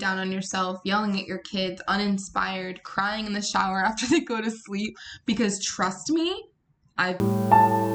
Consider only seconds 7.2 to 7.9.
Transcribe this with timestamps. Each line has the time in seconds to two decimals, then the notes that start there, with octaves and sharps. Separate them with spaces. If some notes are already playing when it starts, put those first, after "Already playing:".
Already playing: A2 G3
7.52 A5